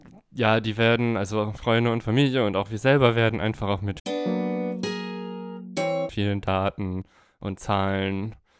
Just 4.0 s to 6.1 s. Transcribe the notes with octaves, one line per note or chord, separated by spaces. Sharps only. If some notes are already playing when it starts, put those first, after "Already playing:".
B3 D4
F#3 A#3
G#4 A#4 G#5
E3 C4 C#5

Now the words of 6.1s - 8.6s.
vielen Daten und Zahlen